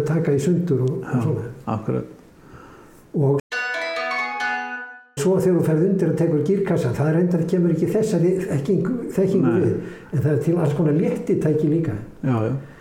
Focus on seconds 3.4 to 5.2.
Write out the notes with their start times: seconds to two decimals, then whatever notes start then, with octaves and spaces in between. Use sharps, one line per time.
3.52 B3 F#5
3.74 E4
3.81 B5
3.96 B3
4.11 C#6
4.18 G#4
4.40 B3 F#6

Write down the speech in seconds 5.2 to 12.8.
svo þegar þú ferð undir að tekur gírkassa það reyndar kemur ekki þessari þekkingu, við. En það er til alls konar létti tæki líka. Já, já,